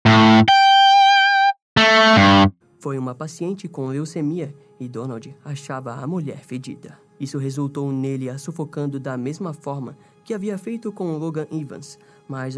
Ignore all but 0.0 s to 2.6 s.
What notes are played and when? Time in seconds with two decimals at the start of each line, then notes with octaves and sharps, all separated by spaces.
0.06 A2
0.48 G5
1.77 A3
2.16 G2